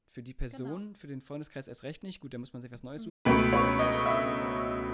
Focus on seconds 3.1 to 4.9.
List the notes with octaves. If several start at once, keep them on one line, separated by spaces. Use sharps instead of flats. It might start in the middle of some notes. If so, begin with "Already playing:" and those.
C#2 B2 F#3 A3 B4
C#5
D#5
E5